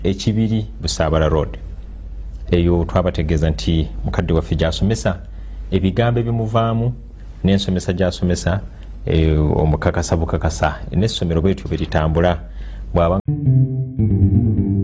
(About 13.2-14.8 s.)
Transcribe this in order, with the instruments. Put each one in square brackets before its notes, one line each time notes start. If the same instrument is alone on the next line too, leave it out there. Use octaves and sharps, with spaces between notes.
[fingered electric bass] D3
C3
A2
G2
G2
A#2
A2
G2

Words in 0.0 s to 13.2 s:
ekibiri busaabala road. Eyo twabategeeza nti mukadde waffe gyasomesa ebigambo ebimuvaamu n'ensomesa gyasomesa omukakasa bukakasa. N'essomero bwetyo bweritambula bwaba